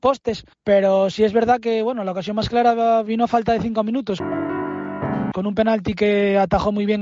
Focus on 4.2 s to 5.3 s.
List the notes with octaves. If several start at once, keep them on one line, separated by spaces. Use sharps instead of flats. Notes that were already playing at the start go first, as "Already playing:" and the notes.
Already playing: G1 G2 D3 E4 F#4
E4
F#4
E1 D2 C3 G3